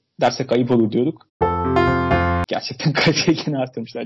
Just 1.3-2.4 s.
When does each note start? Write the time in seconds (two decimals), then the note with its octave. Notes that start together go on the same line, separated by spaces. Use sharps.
1.41 F2 A4
1.64 C3
1.76 F4
1.87 F2
2.11 F2 F4